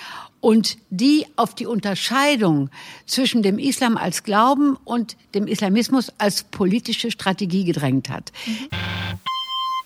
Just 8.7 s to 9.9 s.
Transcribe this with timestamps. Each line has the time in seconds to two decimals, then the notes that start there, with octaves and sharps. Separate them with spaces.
8.73 G2 F3
9.27 C6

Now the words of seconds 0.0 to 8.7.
und die auf die Unterscheidung zwischen dem Islam als Glauben und dem Islamismus als politische Strategie gedrängt hat. Mhm.